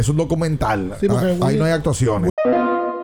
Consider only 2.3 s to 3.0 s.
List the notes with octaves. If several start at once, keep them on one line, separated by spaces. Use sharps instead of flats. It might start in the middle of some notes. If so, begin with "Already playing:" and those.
D#5
B3
F4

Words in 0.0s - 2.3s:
Es un documental. Sí, porque Ah, ahí no hay actuaciones.